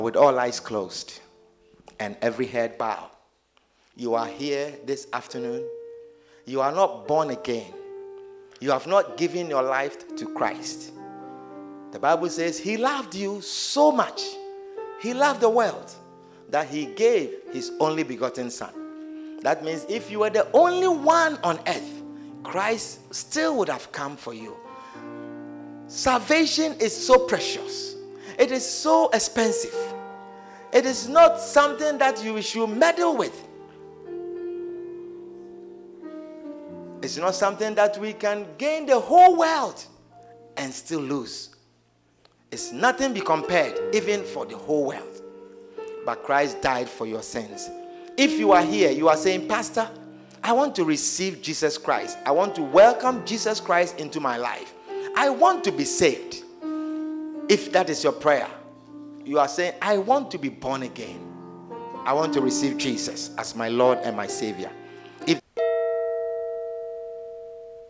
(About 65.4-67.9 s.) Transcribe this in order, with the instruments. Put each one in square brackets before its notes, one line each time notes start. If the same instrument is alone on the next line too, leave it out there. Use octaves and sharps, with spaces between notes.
[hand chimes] A#4 E5